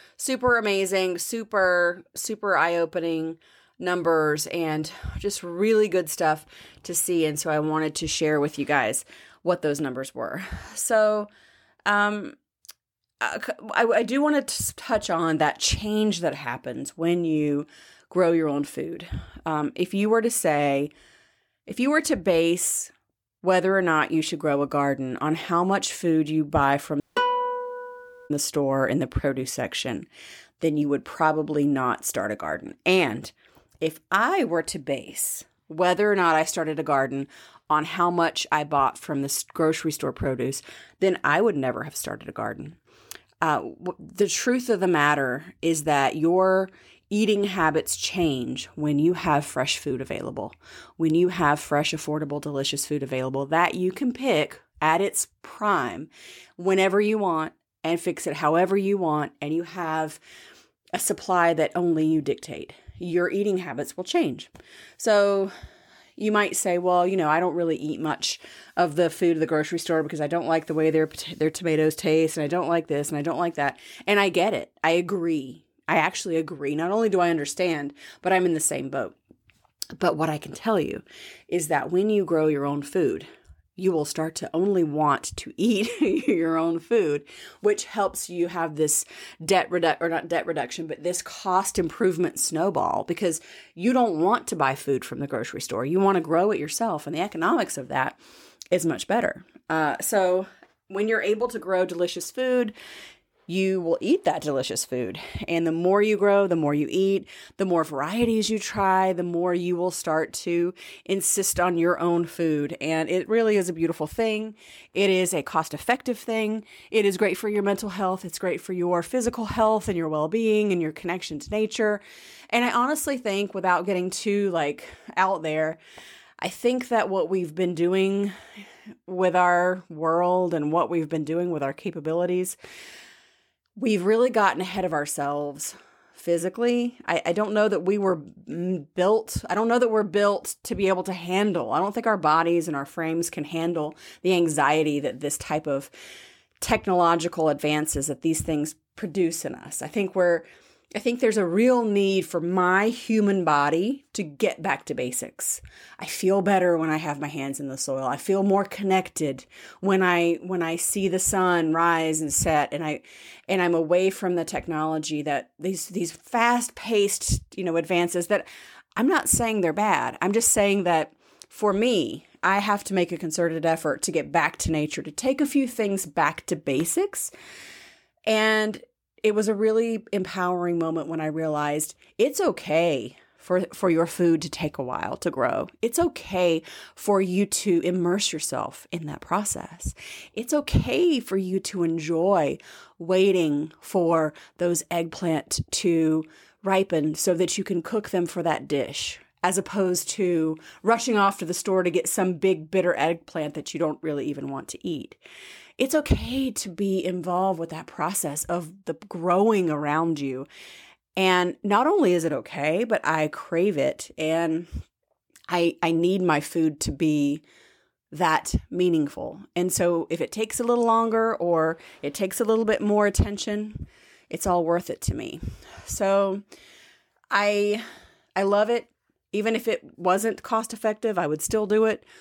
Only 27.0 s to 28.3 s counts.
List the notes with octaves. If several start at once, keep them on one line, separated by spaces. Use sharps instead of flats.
B4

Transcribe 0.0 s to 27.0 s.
super amazing, super, super eye opening numbers, and just really good stuff to see. And so I wanted to share with you guys what those numbers were. So, um, I, I do want to touch on that change that happens when you grow your own food. Um, if you were to say, if you were to base whether or not you should grow a garden on how much food you buy from